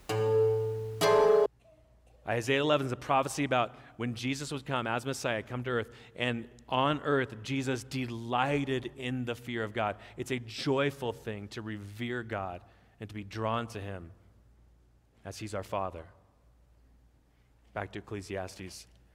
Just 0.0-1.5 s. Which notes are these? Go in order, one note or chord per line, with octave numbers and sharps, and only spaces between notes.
A2
E4 G#4 A4 C5 D5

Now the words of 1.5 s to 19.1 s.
Isaiah 11 is a prophecy about when Jesus would come as Messiah, come to earth, and on earth, Jesus delighted in the fear of God. It's a joyful thing to revere God and to be drawn to Him as He's our Father. Back to Ecclesiastes